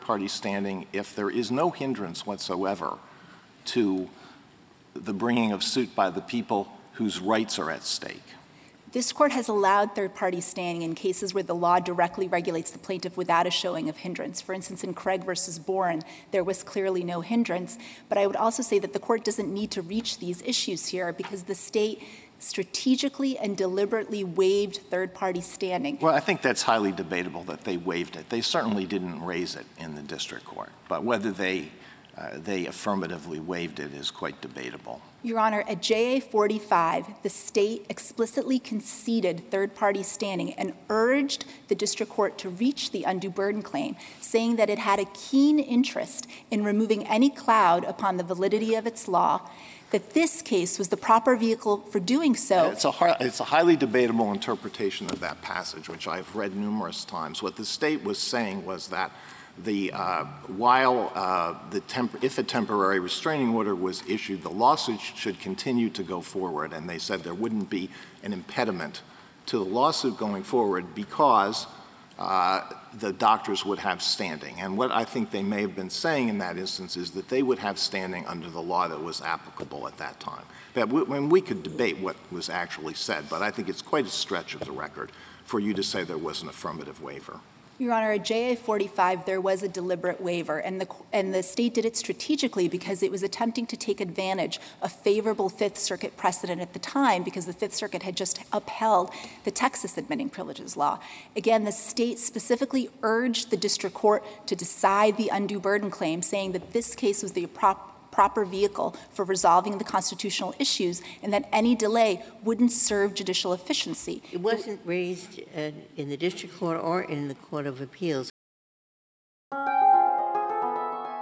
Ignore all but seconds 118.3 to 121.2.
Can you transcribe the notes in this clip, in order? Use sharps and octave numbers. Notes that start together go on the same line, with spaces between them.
C#4
G5
G#4
F4
C5
D#5
G#4
A4
B3
E5
C#6
G#5